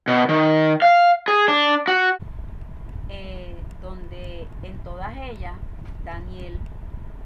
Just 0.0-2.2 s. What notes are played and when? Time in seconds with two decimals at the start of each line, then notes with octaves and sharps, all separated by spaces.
0.08 B2
0.29 D#3
0.82 F5
1.28 G#4
1.48 D4
1.88 F#4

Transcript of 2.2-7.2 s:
eh, donde en todas ellas Daniel